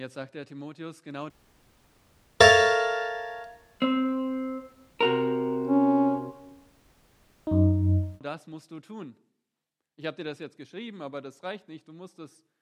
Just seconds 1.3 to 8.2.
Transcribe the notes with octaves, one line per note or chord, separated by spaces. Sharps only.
A4 A#4 C#5 E5 F5 A5
C4
C3 F#4 A#4
C#4
F#2 D#4